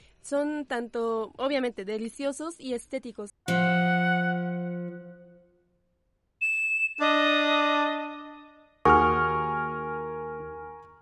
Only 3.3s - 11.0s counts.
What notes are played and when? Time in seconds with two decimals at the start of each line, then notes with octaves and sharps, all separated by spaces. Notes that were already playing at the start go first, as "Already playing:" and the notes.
3.48 F3 F#5
6.41 E7
7.00 D4 D#5
8.85 D#2 F#4 G#4 A#4 G#5 C#6 F6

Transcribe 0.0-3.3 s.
son tanto, obviamente, deliciosos y estéticos.